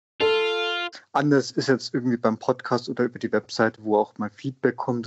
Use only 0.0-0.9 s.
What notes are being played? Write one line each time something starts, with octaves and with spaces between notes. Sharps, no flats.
F4 A4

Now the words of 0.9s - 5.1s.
anders ist jetzt irgendwie beim Podcast oder über die Website, wo auch mal Feedback kommt